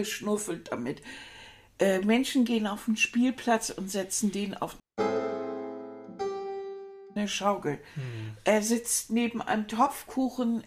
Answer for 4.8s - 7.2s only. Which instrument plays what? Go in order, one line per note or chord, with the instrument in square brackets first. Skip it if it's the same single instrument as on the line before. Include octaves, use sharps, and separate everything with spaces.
[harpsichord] A2 C4 G#4 A4 C5 D#6
G4